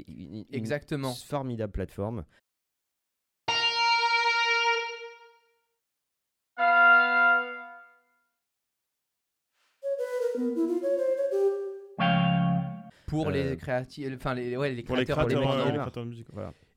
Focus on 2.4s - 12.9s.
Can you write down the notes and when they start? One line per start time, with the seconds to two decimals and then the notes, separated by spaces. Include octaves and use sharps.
3.49 A#4
6.59 B3 F5
9.83 C#5
9.98 B4
10.21 A#4
10.36 B3
10.55 E4
10.68 F4
10.83 C#5
10.98 C5
11.17 C#5
11.31 G4
11.98 C#2 F3 A3 C#5 F5 G5